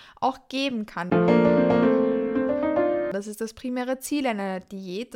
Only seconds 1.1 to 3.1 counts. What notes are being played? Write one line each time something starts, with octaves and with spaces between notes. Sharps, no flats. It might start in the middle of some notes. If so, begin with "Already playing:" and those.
F3 A3
A#3 D4
D4
C4
A#3
A3 C4
C4
D4
D#4
D4 F4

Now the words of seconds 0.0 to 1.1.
auch geben kann.